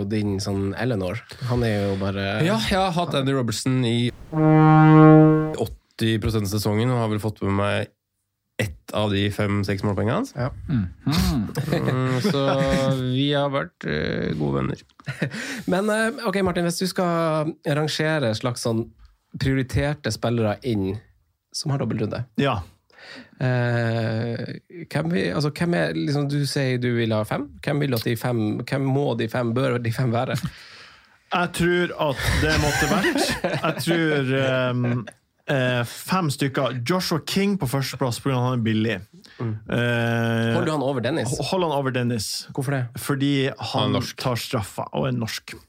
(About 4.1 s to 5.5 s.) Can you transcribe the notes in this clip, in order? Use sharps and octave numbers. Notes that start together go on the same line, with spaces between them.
D#3